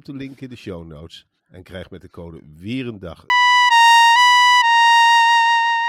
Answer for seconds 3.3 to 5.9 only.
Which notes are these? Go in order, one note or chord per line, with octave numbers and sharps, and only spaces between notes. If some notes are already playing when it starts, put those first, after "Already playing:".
Already playing: B5
A#5
B5
A#5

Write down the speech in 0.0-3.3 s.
op de link in de show notes en krijg met de code weer een dag